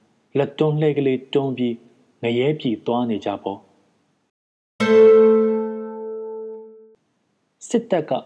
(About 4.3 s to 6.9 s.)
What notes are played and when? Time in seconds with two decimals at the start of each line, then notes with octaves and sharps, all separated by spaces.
4.80 A3 A4 C5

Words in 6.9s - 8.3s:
စစ်တပ်က